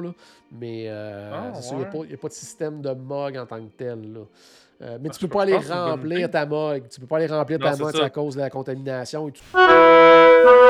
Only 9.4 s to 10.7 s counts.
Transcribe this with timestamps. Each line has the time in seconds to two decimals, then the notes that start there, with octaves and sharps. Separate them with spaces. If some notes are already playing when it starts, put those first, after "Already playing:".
9.56 F#4
9.67 E4 B4
10.46 B3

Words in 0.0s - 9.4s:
Là. Mais euh, Ah, c'est ça, il n'y a, ouais. pas- il y a pas de système de mug en tant que tel. Là. Euh, mais Ah, tu peux pas aller remplir ta mug. Tu peux pas aller remplir Non, ta mug à cause de la contamination et tout